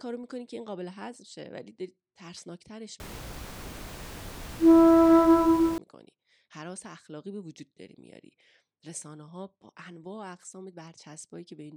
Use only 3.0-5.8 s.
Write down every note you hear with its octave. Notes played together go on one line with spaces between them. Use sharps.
E4